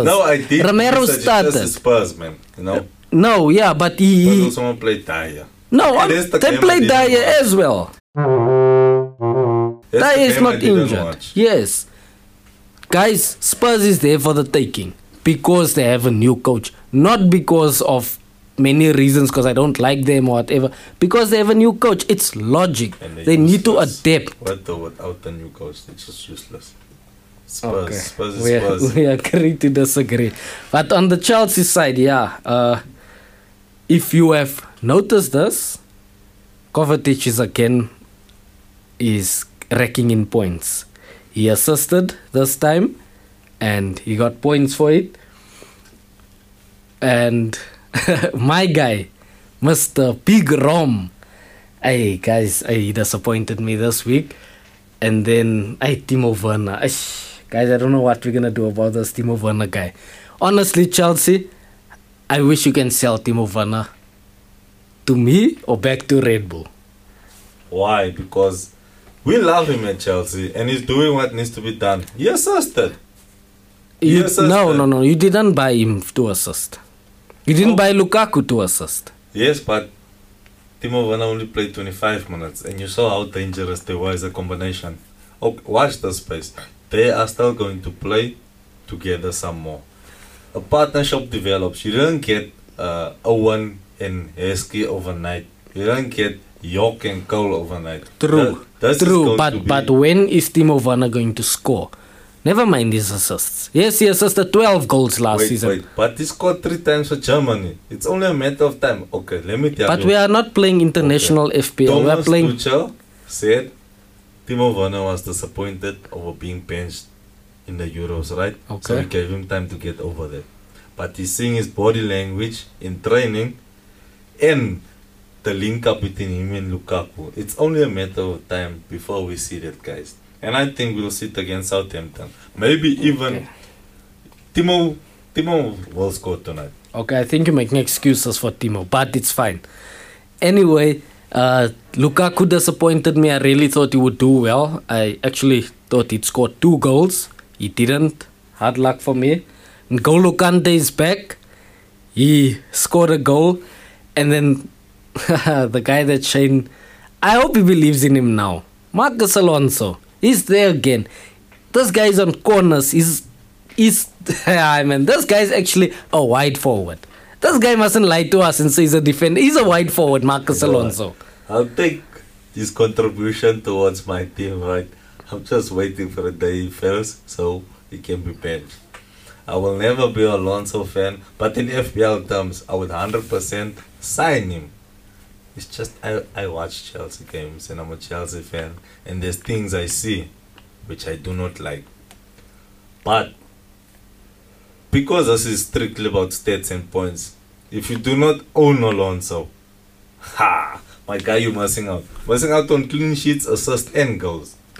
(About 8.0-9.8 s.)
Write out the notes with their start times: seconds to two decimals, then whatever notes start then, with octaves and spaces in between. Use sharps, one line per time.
8.17 D3
8.27 C3
8.36 A#2
8.46 C3
9.21 A#2
9.33 C3
9.45 A#2